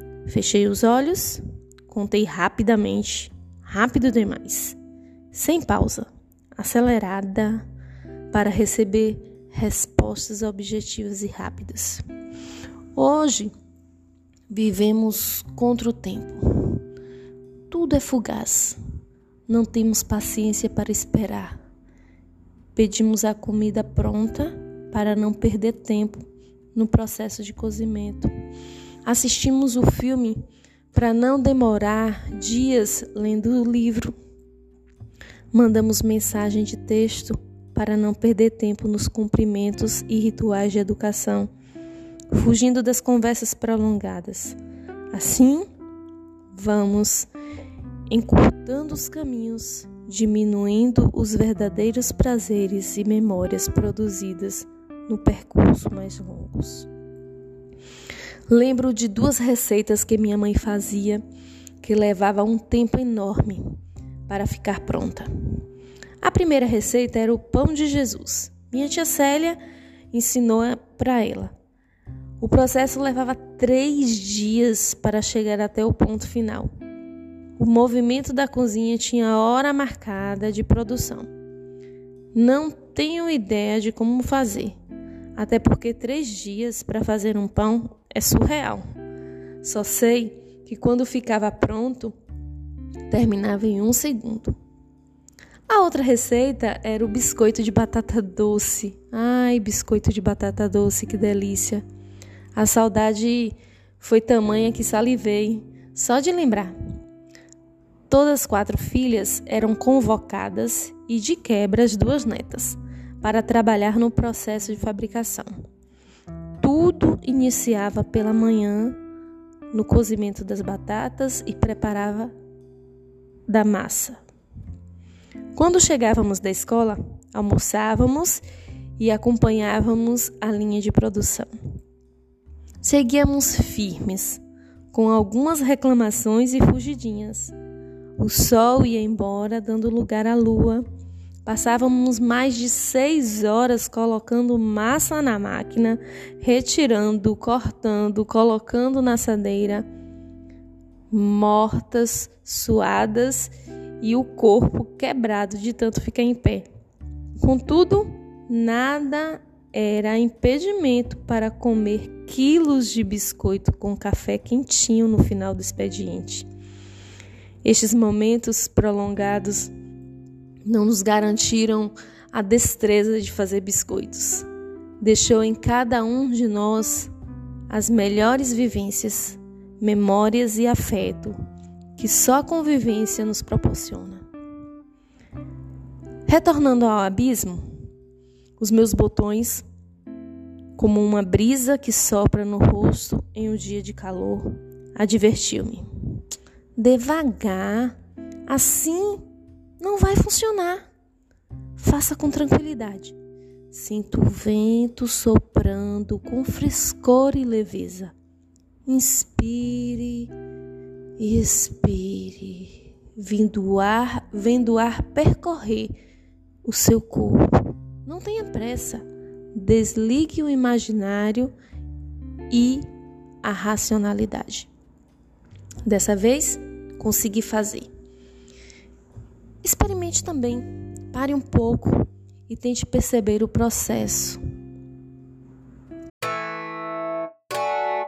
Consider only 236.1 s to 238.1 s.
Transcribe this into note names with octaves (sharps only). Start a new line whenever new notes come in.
E3 A3 E5
A3 F#4 D5 G#5